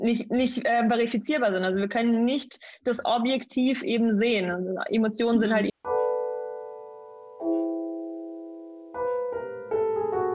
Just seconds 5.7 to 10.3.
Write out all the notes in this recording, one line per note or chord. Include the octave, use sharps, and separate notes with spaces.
A4 B4 D5 F#5 A5 D6
E4 G#4 C5 E5 G5
B4 C5 F5 A#5 D6
A#4
A4
G#4
F#4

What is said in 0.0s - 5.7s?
nicht, nicht äh, verifizierbar sind. Also wir können nicht das objektiv eben sehen. Also Emotionen sind halt mm.